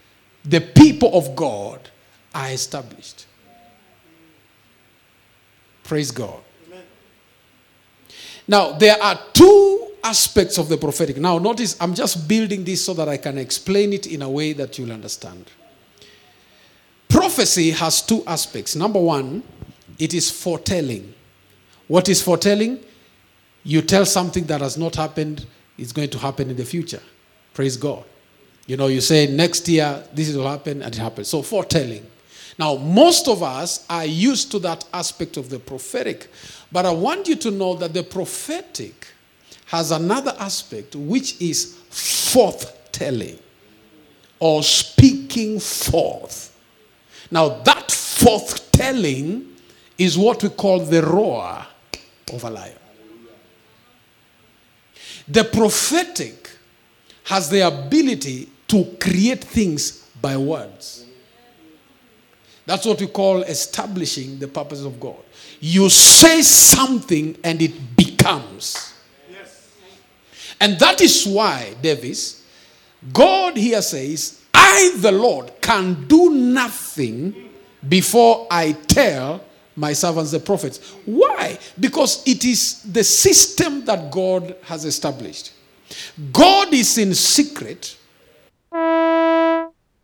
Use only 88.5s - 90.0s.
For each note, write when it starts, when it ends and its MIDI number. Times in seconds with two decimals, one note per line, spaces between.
88.75 89.64 64